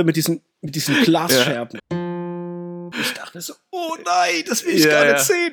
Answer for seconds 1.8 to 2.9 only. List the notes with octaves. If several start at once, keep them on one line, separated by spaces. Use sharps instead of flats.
F3